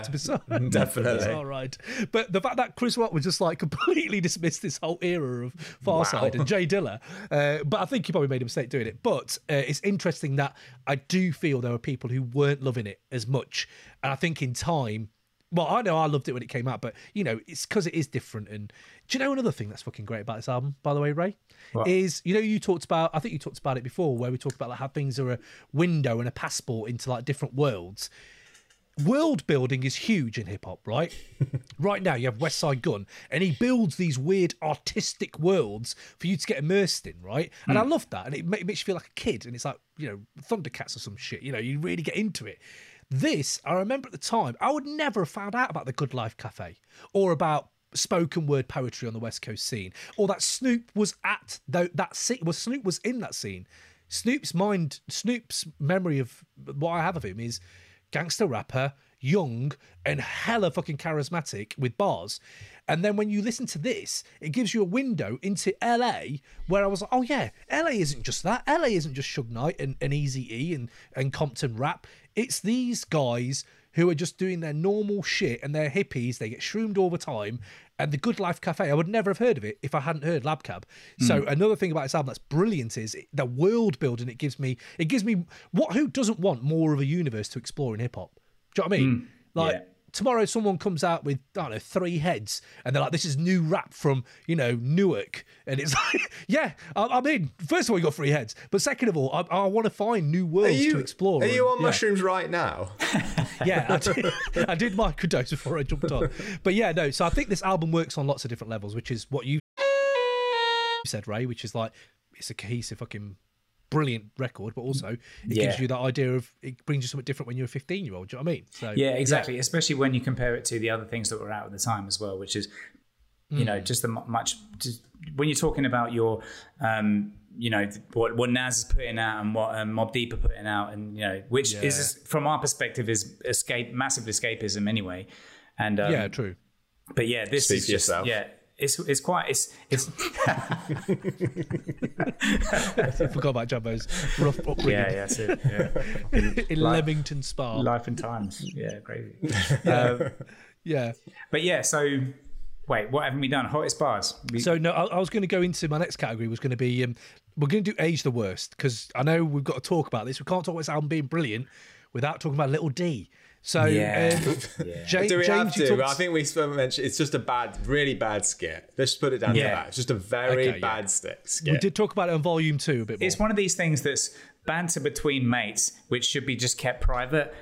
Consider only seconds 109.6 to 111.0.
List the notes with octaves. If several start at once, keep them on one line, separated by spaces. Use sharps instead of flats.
C#5
B4
A#4